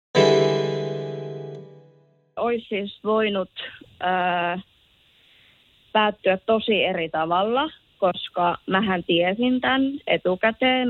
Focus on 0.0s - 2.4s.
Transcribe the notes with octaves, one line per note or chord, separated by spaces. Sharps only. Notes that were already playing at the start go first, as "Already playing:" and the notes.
D3 E3 G3 G#3 E4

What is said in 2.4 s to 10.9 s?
olisi siis voinut ää, päättyä tosi eri tavalla, koska mähän tiesin tämän etukäteen.